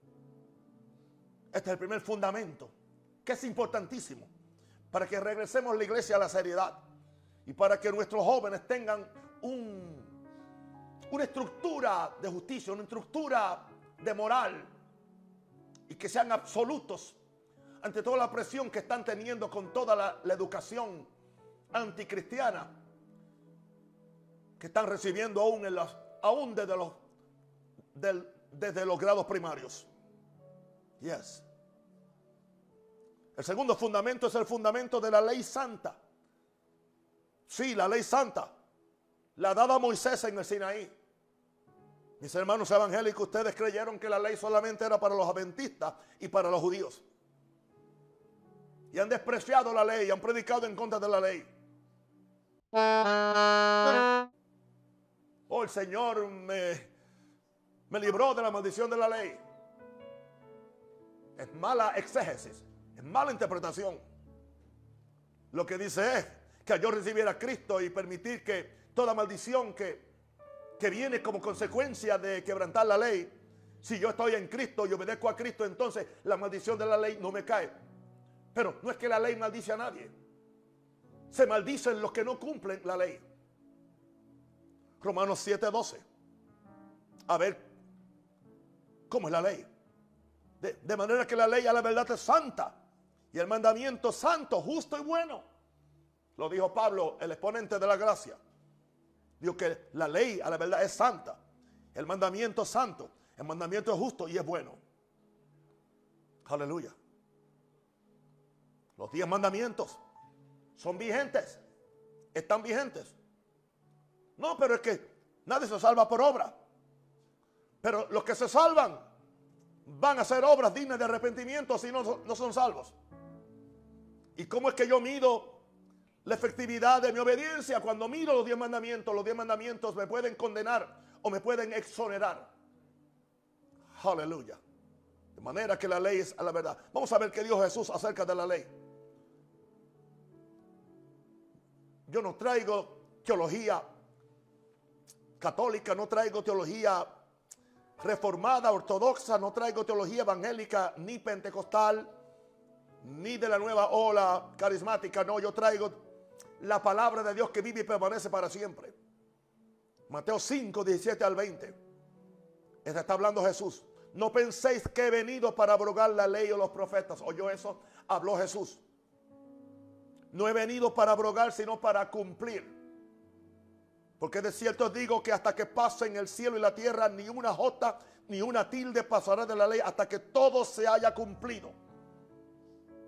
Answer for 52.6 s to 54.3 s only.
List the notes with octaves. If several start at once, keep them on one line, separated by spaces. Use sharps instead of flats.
A3
G#3
G#3
C#4
B3